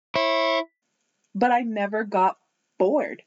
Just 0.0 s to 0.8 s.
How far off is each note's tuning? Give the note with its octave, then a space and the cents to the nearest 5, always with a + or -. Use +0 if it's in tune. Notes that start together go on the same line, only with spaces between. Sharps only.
E4 +0 C#5 -35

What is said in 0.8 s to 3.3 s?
But I never got bored.